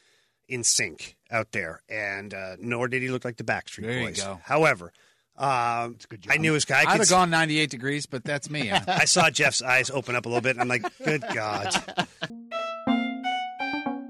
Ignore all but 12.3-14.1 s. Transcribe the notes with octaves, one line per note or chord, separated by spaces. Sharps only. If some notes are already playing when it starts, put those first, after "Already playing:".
Already playing: A#3
E5
A#3 C4 F5
F#5
C#4 G5
D4
B3 C#4